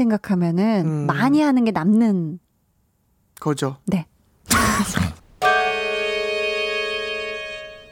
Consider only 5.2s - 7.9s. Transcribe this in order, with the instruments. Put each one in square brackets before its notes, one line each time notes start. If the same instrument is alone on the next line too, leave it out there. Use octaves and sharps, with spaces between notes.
[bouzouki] G#3 A3 [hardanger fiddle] C#5 D#5 [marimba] F#5 D6 G6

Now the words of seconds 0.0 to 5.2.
생각하면은 음. 많이 하는 게 남는 거죠. 네.